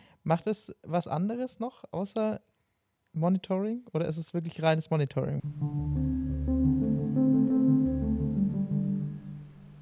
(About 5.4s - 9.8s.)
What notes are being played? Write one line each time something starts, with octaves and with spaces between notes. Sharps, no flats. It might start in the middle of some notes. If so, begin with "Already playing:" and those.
D3
D3
D2
C4
D2
D2
C4
D3
A3
D3
C4
A3
C4
D3
D2
A3
D3
G3
G3
D3